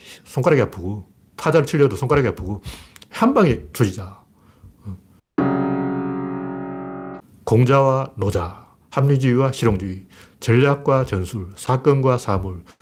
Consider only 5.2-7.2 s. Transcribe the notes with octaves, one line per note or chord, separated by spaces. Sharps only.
C2 C#3 F#3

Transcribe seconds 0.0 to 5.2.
손가락이 아프고 타자를 치려도 손가락이 아프고 한 방에 조지자. 어,